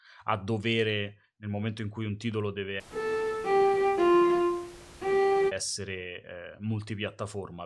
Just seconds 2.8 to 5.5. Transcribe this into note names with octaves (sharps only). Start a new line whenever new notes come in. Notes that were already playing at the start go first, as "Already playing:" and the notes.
A4
G4
F4
G4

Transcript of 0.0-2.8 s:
a dovere nel momento in cui un titolo deve